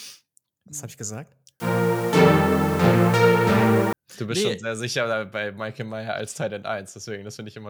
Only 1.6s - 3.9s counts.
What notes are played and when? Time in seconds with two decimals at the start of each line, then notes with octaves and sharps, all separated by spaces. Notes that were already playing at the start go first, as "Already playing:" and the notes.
Already playing: A#2 F3 A#4
2.13 F2 D#3 G3 A4
2.79 A#2 F3
3.14 A#4
3.47 A2 G3